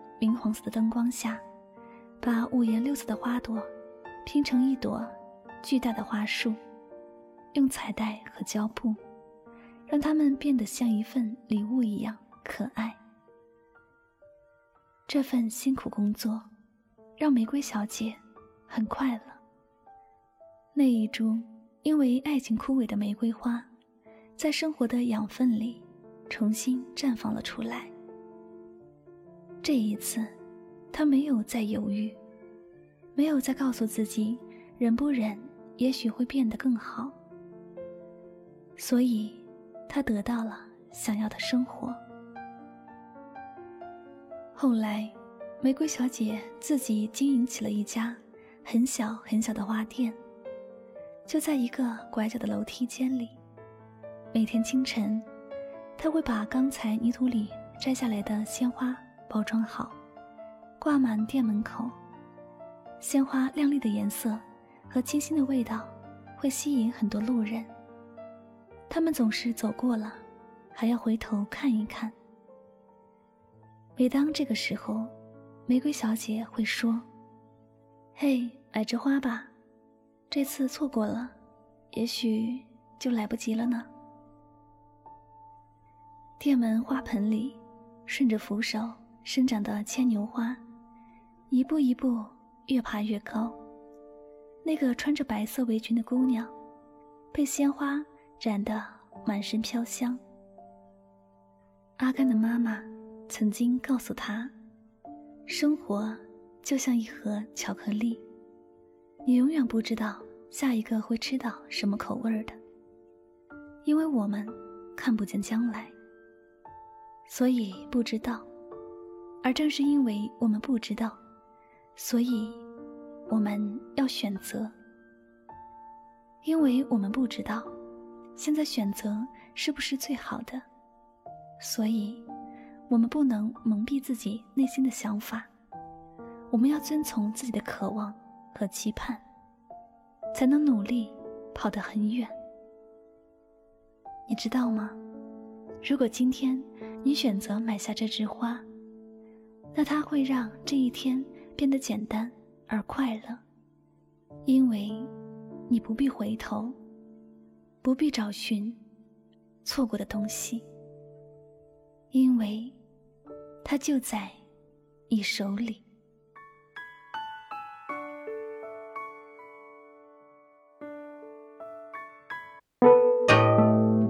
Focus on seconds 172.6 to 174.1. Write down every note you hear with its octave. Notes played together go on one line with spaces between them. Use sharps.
B3 A4 B4
A2 G4 D#5
A3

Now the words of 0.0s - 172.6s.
明黄色的灯光下，把五颜六色的花朵拼成一朵巨大的花束，用彩带和胶布。让它们变得像一份礼物一样可爱。这份辛苦工作，让玫瑰小姐很快乐。那一株因为爱情枯萎的玫瑰花，在生活的养分里重新绽放了出来。这一次，他没有再犹豫，没有再告诉自己忍不忍，也许会变得更好。所以。他得到了想要的生活。后来，玫瑰小姐自己经营起了一家很小很小的花店，就在一个拐角的楼梯间里。每天清晨，她会把刚才泥土里摘下来的鲜花包装好，挂满店门口。鲜花亮丽的颜色和清新的味道，会吸引很多路人。他们总是走过了，还要回头看一看。每当这个时候，玫瑰小姐会说：“嘿，买枝花吧，这次错过了，也许就来不及了呢。”店门花盆里，顺着扶手生长的牵牛花，一步一步越爬越高。那个穿着白色围裙的姑娘，被鲜花。染得满身飘香。阿甘的妈妈曾经告诉他：“生活就像一盒巧克力，你永远不知道下一个会吃到什么口味的，因为我们看不见将来，所以不知道。而正是因为我们不知道，所以我们要选择，因为我们不知道现在选择是不是最好的，所以我们不能蒙蔽自己内心的想法。我们要遵从自己的渴望和期盼，才能努力跑得很远。你知道吗？如果今天你选择买下这枝花，那它会让这一天变得简单而快乐，因为你不必回头，不必找寻错过的东西，因为它就在你手里。